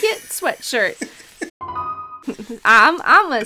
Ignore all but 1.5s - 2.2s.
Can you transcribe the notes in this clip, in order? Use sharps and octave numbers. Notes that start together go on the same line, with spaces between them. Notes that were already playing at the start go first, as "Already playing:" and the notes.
C6
B5
D#6